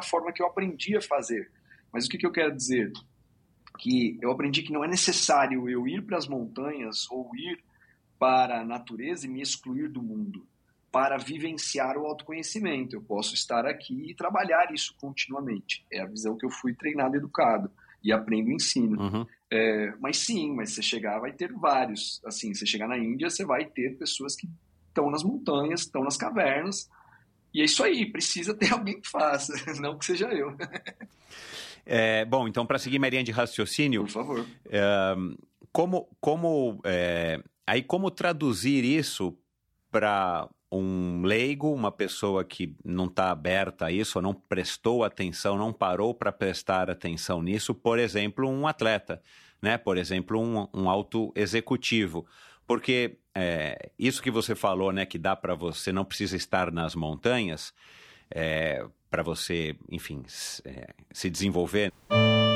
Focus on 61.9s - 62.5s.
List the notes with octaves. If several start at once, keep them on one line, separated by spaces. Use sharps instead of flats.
A2 D5